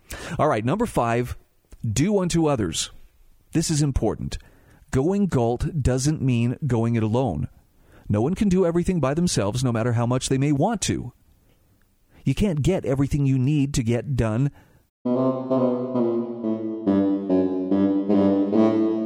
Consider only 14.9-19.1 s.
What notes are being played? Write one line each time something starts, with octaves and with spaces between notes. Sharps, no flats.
B2
C3
C3
B2
B2
A#2
A2
G2
F#2
G2
G#2
G2
G#2
A2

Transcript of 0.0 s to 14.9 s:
All right, number five, do unto others. This is important. Going Galt doesn't mean going it alone. No one can do everything by themselves, no matter how much they may want to. You can't get everything you need to get done